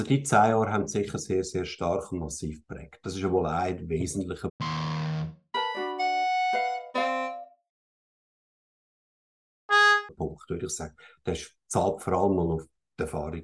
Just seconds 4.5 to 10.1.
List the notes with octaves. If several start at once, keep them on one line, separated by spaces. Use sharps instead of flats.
D#2 C6
A#4 B4 A5 B5
D4 F#4 D5
F#5
B4 D#5 F5
C4 D5 F5
G#4